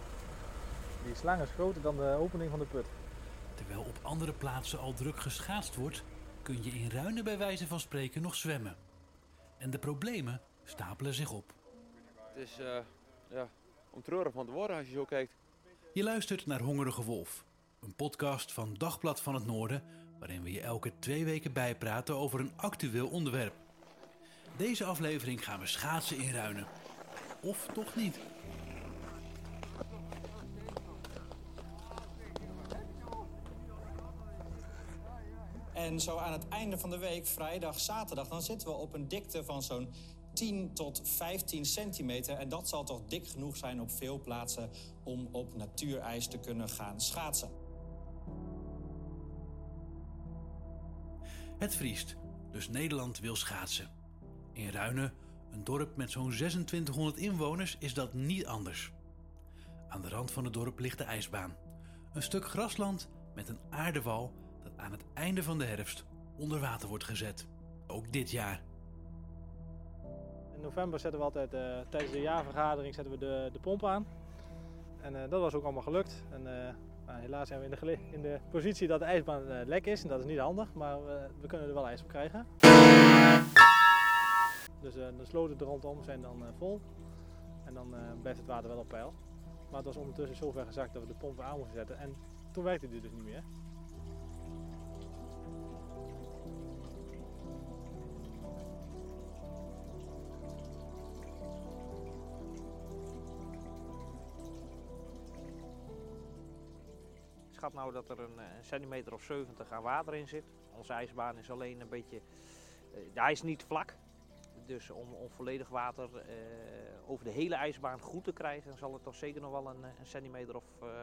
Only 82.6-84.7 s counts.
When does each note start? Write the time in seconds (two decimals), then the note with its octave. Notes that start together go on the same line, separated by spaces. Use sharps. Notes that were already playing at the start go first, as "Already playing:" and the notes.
82.63 D3 E3 A#3 D#4 B4
83.56 A#5 C#6 E6 G#6 A6